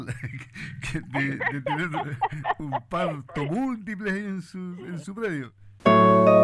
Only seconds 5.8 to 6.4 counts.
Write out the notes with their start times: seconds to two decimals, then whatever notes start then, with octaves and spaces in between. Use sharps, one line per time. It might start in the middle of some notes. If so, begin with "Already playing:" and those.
5.85 A2 F#3 C#5
6.27 D#5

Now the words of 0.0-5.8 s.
de, tener un parto múltiple en su, en su predio.